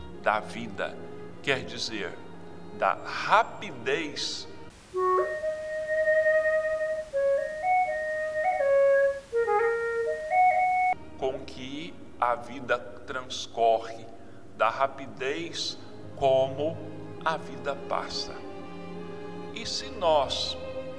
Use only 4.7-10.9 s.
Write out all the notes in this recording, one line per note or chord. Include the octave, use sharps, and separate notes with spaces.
F#4
D#5
D#5
C#5
D#5
F#5
D#5
F#5
D#5
C#5
A#4
G#4
A#4
D#5
F#5
D#5
F#5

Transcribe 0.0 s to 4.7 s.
da vida, quer dizer, da rapidez